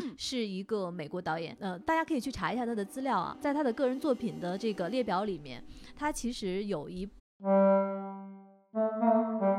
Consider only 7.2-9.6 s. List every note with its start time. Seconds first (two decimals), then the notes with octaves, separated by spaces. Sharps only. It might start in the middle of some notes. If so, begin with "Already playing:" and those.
7.42 G3
8.75 A3
9.01 A#3
9.07 A3
9.41 G3